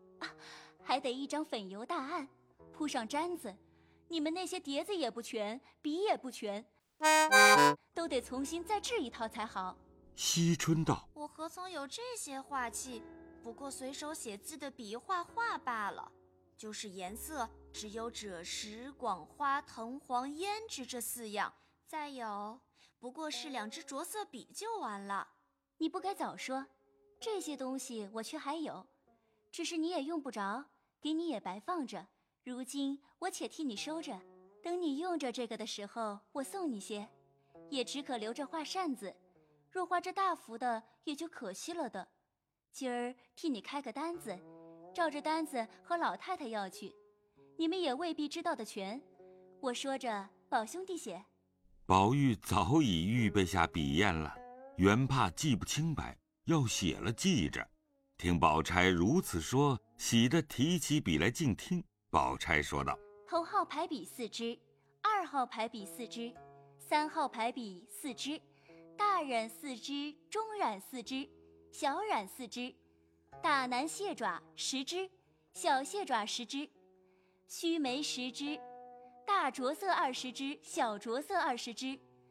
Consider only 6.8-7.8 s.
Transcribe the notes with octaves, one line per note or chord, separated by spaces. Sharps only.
D#4
G#3 C5 G5
D3 B4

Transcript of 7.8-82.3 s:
都得重新再制一套才好。惜春道：“我何曾有这些画器？不过随手写字的笔画画罢了。”就是颜色，只有赭石、广花、藤黄、胭脂这四样，再有不过是两支着色笔就完了。你不该早说，这些东西我却还有，只是你也用不着，给你也白放着。如今我且替你收着，等你用着这个的时候，我送你些，也只可留着画扇子。若画这大幅的，也就可惜了的。今儿替你开个单子。照着单子和老太太要去，你们也未必知道的全。我说着，宝兄弟写。宝玉早已预备下笔砚了，原怕记不清白，要写了记着。听宝钗如此说，喜得提起笔来静听。宝钗说道：“头号排笔四支，二号排笔四支，三号排笔四支，大染四支，中染四支，小染四支。”大南蟹爪十只，小蟹爪十只，须眉十只，大着色二十只，小着色二十只，